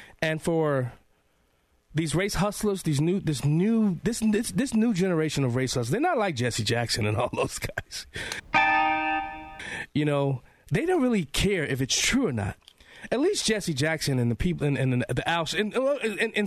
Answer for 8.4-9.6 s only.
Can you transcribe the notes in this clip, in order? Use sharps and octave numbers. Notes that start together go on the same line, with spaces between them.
D#4 G5 A5